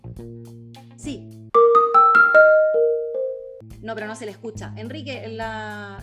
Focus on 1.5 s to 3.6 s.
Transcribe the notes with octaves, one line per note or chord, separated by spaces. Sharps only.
A#4 D6
D#6
G5 E6
F6
D#5 F6
A#4
C5